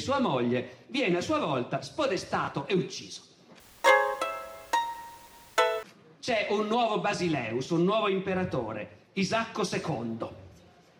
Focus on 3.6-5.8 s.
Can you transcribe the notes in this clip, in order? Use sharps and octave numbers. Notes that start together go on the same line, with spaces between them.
G#4 C5 C#5 A#5
E5
A#5
A4 B4 E5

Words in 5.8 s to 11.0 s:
C'è un nuovo Basileus, un nuovo imperatore, Isacco II.